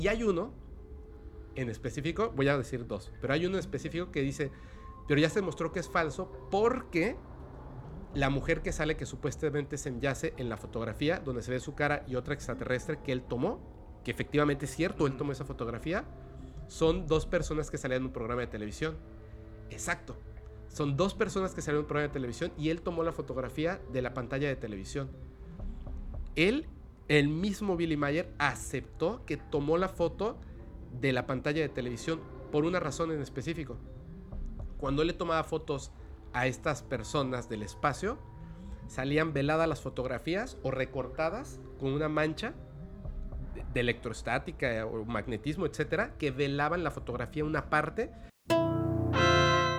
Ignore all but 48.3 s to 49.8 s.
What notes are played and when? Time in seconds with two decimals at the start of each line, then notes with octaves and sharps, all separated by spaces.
48.50 F2 A#2 D3 E4
49.14 F4 C5 E5 B6